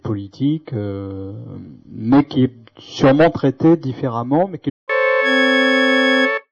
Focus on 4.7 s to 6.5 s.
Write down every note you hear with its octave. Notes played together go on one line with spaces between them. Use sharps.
A4 C5 C#5
C4 G#6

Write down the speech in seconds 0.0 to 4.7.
politique, euh, mais qui est sûrement traité différemment, mais qui